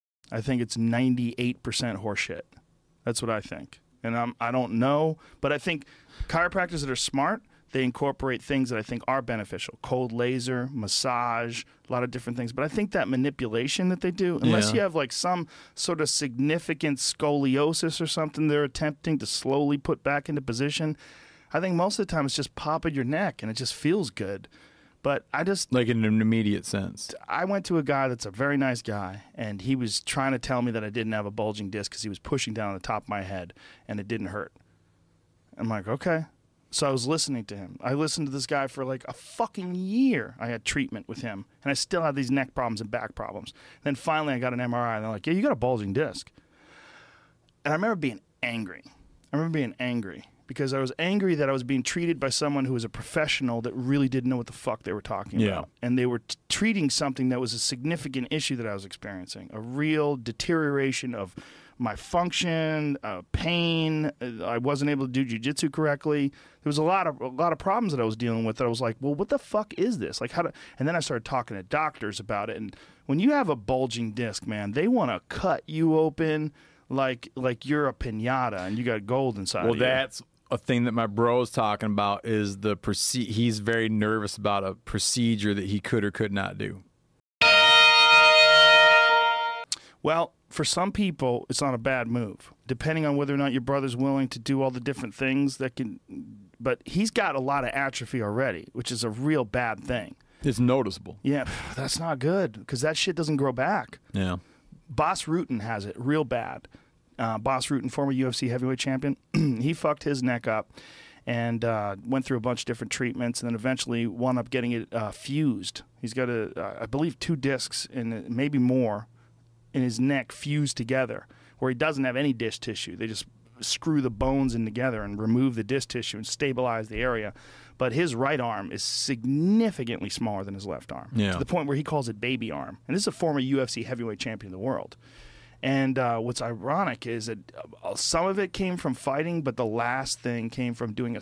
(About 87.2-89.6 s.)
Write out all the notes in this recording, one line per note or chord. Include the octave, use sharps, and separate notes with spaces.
A#4 D#5 F5 A#5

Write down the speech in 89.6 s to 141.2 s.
Well, for some people, it's not a bad move, depending on whether or not your brother's willing to do all the different things that can. But he's got a lot of atrophy already, which is a real bad thing. It's noticeable. Yeah, that's not good because that shit doesn't grow back. Yeah. Bas Rutten has it real bad. Uh, Bas Rutten, former UFC heavyweight champion, he fucked his neck up and uh, went through a bunch of different treatments and then eventually wound up getting it uh, fused. He's got, a, uh, I believe, two discs and maybe more in his neck fused together where he doesn't have any disc tissue. They just screw the bones in together and remove the disc tissue and stabilize the area. But his right arm is significantly smaller than his left arm Yeah. to the point where he calls it baby arm. And this is a former UFC heavyweight champion of the world. And uh, what's ironic is that uh, some of it came from fighting, but the last thing came from doing a